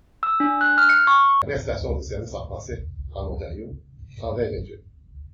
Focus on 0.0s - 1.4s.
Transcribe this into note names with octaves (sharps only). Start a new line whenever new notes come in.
E6
D4
F#6
F6
C#7
C#6